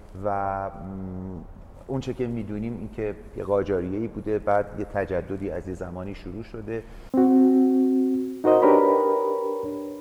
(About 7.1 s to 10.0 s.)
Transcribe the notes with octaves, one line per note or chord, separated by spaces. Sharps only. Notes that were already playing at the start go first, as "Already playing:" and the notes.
C4 F#4
D#4 F#4 A#4 C5 D#5
D4 G4 A#4 B4 C#5 B5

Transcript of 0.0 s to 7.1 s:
و اون چه که می‌دونیم این که یه قاجاریه‌ای بوده بعد یه تجددی از یه زمانی شروع شده